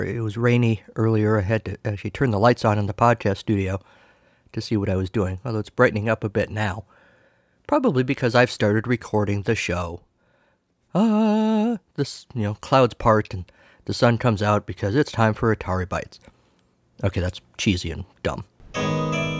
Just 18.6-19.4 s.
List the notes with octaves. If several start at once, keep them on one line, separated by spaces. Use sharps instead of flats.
D#3 G#3 B3 C#5 D#5
D5 E5